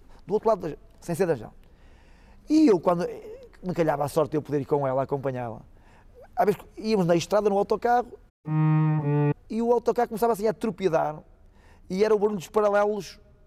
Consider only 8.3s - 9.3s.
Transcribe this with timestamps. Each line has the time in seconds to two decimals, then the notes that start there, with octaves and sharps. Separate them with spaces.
8.48 D#3
9.02 D3